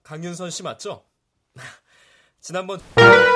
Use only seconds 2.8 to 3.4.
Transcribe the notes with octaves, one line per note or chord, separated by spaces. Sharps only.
A#2 G3 A#4
B4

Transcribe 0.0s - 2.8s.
강윤선 씨 맞죠? 지난번